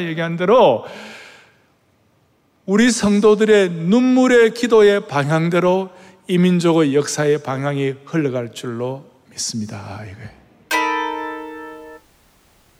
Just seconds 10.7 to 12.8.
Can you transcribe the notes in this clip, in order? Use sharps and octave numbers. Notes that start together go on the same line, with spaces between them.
D#4 A4 A#4 B5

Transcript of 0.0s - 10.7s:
얘기한 대로 우리 성도들의 눈물의 기도의 방향대로 이 민족의 역사의 방향이 흘러갈 줄로 믿습니다.